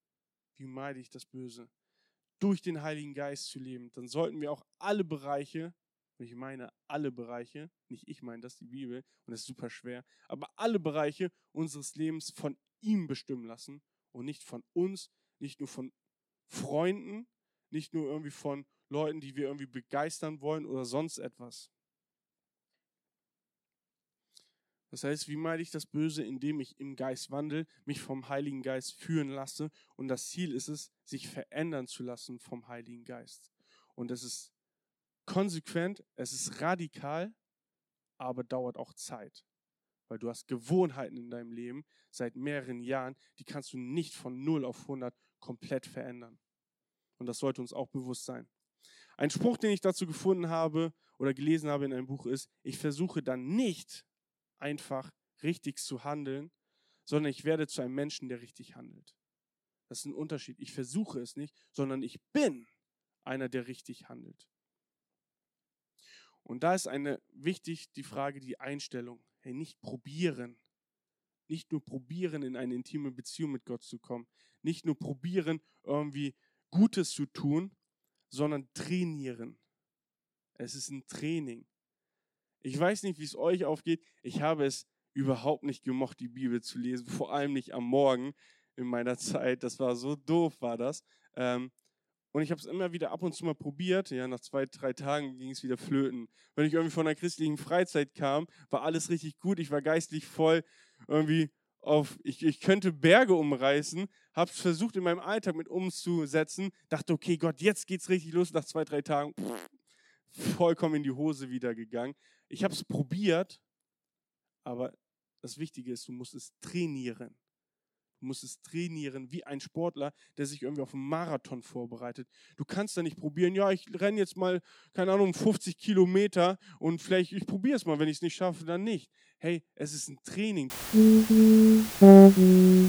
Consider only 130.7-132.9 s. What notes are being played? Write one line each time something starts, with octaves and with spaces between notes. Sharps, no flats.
A3
A3
G3
F#3